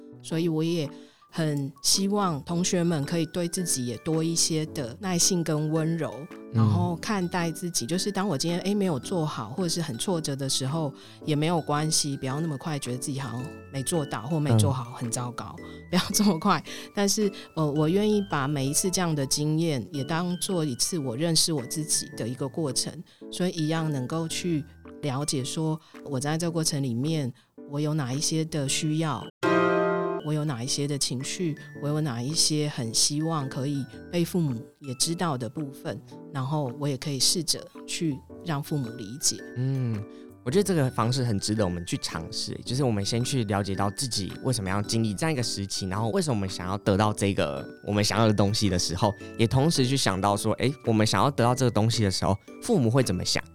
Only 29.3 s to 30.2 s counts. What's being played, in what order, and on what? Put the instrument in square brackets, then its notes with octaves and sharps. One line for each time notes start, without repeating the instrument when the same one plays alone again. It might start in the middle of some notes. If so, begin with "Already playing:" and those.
[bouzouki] F3 D#5 [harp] E4 F4 G4